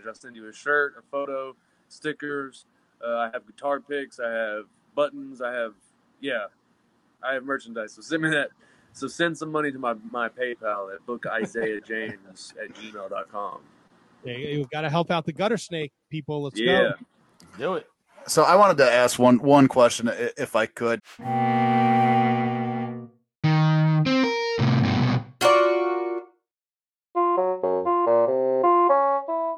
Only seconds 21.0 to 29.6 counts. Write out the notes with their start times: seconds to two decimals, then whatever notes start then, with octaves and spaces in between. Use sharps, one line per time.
21.24 B2 A#3 G5
23.44 D#3
24.06 C4
24.24 A#4
24.59 A2 C3
24.83 G2 B2
24.98 C2 B2
25.41 F4 F#4 A#4 D5
27.16 F4
27.37 F#3
27.63 F#2
27.86 F4
28.06 A#2
28.28 C3
28.63 F4
28.89 C#4
29.29 E4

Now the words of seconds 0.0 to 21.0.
I'll send you a shirt, a photo, stickers. Uh, I have guitar picks. I have buttons. I have yeah, I have merchandise. So send me that. So send some money to my my PayPal at bookisaiahjames at gmail.com. Yeah, you've got to help out the gutter snake people. Let's Yeah. go. Do it. So I wanted to ask one one question, if I could.